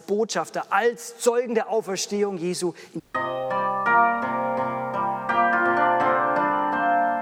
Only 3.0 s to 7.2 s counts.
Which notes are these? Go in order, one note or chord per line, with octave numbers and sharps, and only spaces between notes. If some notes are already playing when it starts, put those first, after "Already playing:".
C3 D#5
G3 D5
A#3 A#4
C3
C3
G3
A#3 G4
F4
C3
D4
D3 C4
G3 D4
A#3 C5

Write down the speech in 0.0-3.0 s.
Botschafter, als Zeugen der Auferstehung Jesu in